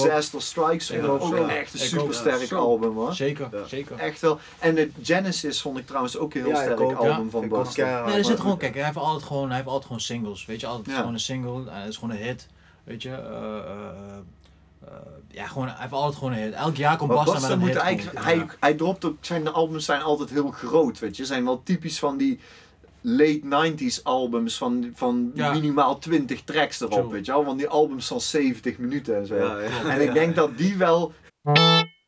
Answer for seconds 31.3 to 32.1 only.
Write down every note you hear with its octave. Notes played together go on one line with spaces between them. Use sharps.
D3
E3 A4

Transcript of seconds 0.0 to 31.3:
Disaster Strikes Ik vond ik ook, een echt een supersterk album hoor. Zeker, Ja. zeker. Echt wel. En de Genesis vond ik trouwens ook een heel sterk ook. album Ja, van keihard. Nee, er zit gewoon, kijk, hij heeft altijd gewoon, hij heeft altijd gewoon singles, weet je, altijd gewoon een single, en het is gewoon een hit, weet je. Eh, ja, gewoon, hij heeft altijd gewoon een hit. Elk jaar komt Basta met een moet hit. eigenlijk, hij, hij dropt ook, zijn albums zijn altijd heel groot, weet je. Zijn wel typisch van die late 90s albums van, van Ja. minimaal 20 tracks erop, True. weet je wel. Want die albums van 70 minuten en zo. Ja, ja. En ik denk dat die wel,